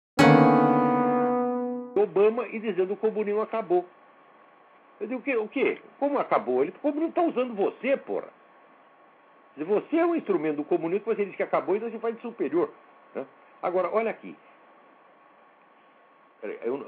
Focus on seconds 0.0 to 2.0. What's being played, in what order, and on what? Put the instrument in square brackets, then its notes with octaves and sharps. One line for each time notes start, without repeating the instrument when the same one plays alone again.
[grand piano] D3 D#3 A#3 [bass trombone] B3 [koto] C#4 F#5